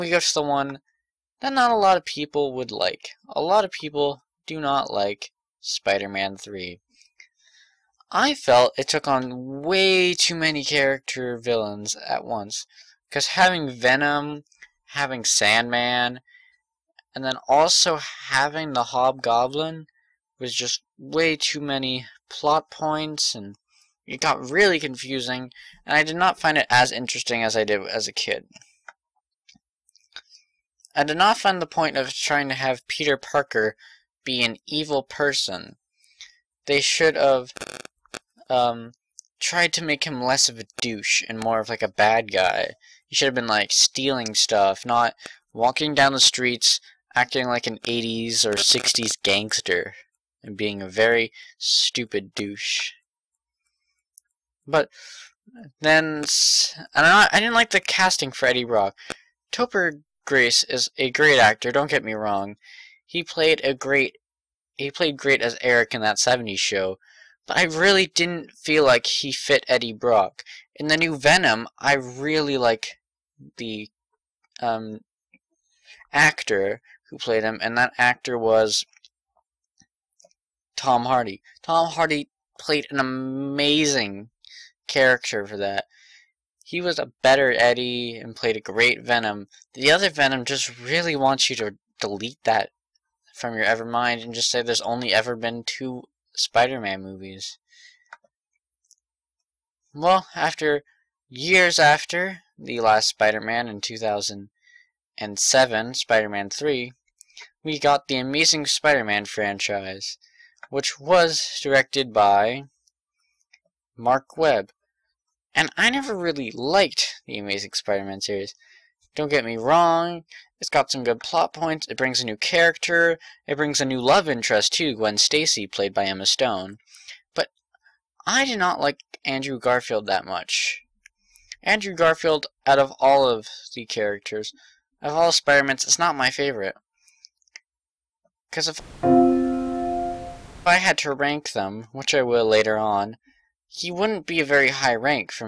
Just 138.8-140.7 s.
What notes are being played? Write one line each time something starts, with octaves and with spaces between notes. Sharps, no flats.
C4 F4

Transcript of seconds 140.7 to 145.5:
I had to rank them, which I will later on, he wouldn't be a very high rank for